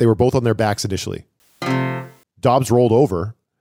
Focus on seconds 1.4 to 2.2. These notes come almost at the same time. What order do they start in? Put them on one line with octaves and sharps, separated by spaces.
F3 C3 A3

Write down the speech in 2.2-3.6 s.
Doubs rolled over,